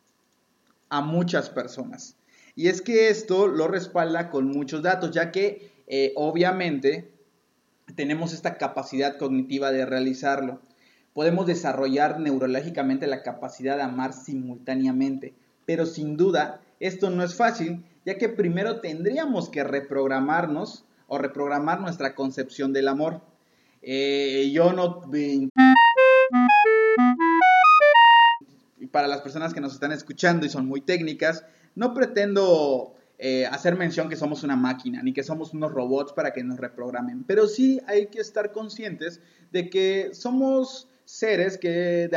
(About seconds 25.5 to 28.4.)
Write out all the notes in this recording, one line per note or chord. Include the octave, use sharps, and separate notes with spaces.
C4
A#5
C5
B3
G#5
A4
B3
E4
F#5
D#6
D5
A#5